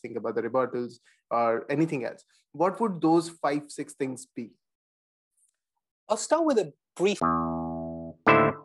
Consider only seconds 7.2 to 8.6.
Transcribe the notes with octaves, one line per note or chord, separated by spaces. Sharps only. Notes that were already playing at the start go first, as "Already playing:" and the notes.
E2
D#2 A2 D3 E4 C5 E5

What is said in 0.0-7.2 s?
think about the rebuttals or anything else. What would those five six things be? I'll start with a brief